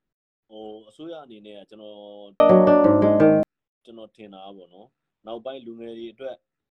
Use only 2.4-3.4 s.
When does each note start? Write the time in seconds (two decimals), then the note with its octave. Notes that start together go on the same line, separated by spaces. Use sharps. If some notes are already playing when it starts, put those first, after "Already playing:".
Already playing: A#3 D4 D#5
2.49 F#3
2.67 D4
2.84 G#2
3.02 G#3
3.20 D#3